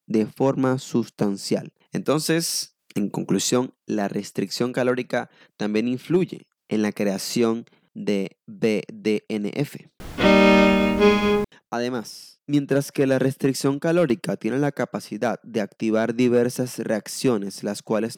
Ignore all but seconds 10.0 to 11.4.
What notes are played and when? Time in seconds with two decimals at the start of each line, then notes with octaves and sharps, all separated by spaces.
10.18 G3 A#3 D#4
11.00 G#3 G#4